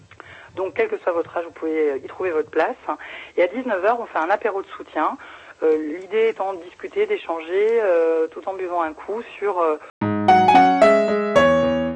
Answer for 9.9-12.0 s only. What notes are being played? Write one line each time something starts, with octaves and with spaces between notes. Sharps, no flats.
G#2
F#3 F#5
G#5
C#4 F#5
G#3 E5
G#3
E2 C#5
E2